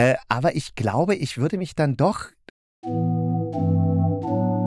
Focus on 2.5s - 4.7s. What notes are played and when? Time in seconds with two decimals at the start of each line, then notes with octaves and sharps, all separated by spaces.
2.85 A2 E3 B3
3.54 G2 E3 A3 C4
4.24 A2 F#3 B3 D4